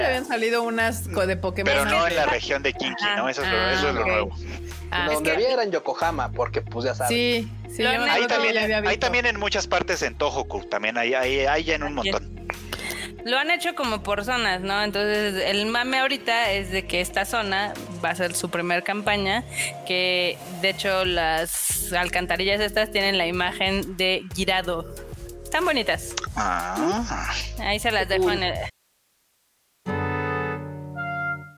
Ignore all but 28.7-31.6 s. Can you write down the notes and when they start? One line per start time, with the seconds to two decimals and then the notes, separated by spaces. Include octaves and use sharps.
29.86 F#2 D3 F#3 B3 G#4 A4
30.97 F5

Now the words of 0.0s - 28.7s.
ya habían salido unas co- de Pokémon. Pero no en la región de Kinki, ¿no? Eso es lo, Ah, eso es lo ok. nuevo. Ah, es Donde que- había era en Yokohama, porque pues ya sabes. Sí, sí. Ahí también, visto. también en muchas partes en Tohoku, también hay, hay, hay ya en un montón. Lo han hecho como por zonas, ¿no? Entonces, el mame ahorita es de que esta zona va a ser su primer campaña, que de hecho las alcantarillas estas tienen la imagen de Girado. Están bonitas. Ah, Ahí se las dejo en el,